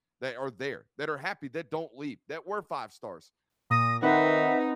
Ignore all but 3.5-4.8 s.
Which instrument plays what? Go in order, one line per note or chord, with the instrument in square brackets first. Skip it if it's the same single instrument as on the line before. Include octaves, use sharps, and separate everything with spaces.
[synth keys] A#2 A#6 [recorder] D#6
[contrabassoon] D#3 [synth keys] C4 B4 F#5 [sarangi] D#4 [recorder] E5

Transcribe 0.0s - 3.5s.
that are there, that are happy, that don't leave, that were five stars.